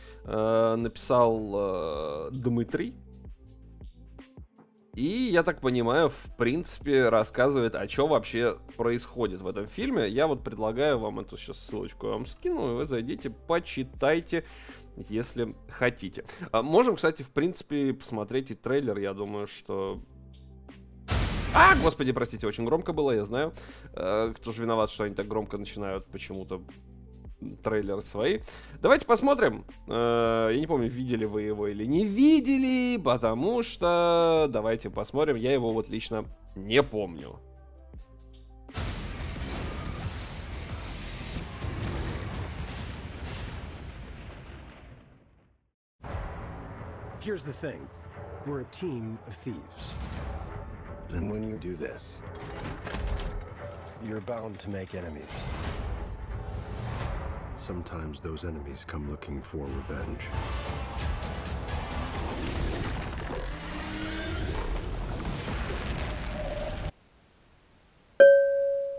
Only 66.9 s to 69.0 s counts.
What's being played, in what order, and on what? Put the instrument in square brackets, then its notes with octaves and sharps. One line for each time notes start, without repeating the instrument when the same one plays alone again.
[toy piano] C#5